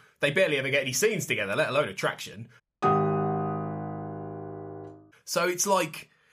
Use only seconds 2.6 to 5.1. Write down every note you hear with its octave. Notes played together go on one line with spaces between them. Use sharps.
G#1 G4 F#5 D#6